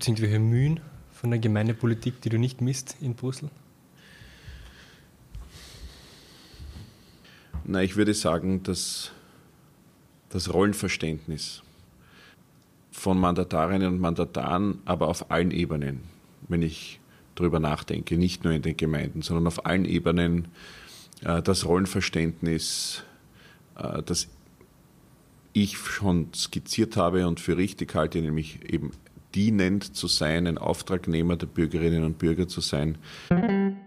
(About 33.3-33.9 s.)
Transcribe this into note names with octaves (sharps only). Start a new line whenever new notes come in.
F3
F#3
A#3
G3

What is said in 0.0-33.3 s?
es irgendwelche Mühen von der Gemeindepolitik, die du nicht misst in Brüssel? Na, ich würde sagen, dass das Rollenverständnis von Mandatarinnen und Mandataren, aber auf allen Ebenen, wenn ich darüber nachdenke, nicht nur in den Gemeinden, sondern auf allen Ebenen äh, das Rollenverständnis, äh, das ich schon skizziert habe und für richtig halte, nämlich eben dienend zu sein, ein Auftragnehmer der Bürgerinnen und Bürger zu sein,